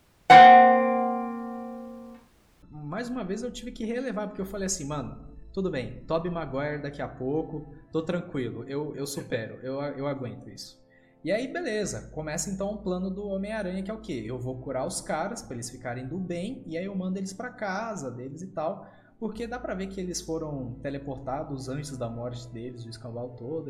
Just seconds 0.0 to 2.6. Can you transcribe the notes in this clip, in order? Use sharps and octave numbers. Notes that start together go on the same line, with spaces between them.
A#3 C4 F#5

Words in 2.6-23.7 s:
Mais uma vez eu tive que relevar, porque eu falei assim, mano, tudo bem, Tobey Maguire daqui a pouco, tô tranquilo, eu, eu supero, eu, eu aguento isso. E aí, beleza, começa então o plano do Homem-Aranha, que é o quê? Eu vou curar os caras pra eles ficarem do bem, e aí eu mando eles pra casa deles e tal, porque dá pra ver que eles foram teleportados antes da morte deles, o escambau todo,